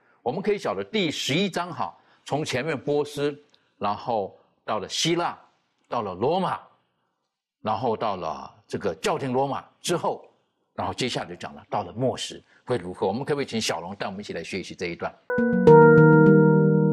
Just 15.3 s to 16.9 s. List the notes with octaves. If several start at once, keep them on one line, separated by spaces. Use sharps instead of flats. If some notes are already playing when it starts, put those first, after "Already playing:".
Already playing: B4
A#3
F#3
D#3 A#4
A#3
D#3
G3
G3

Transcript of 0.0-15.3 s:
我们可以晓得第十一章哈，从前面波斯，然后。到了希腊，到了罗马，然后到了这个教廷罗马之后，然后接下来就讲了到了末时会如何。我们可不可以请小龙带我们一起来学习这一段？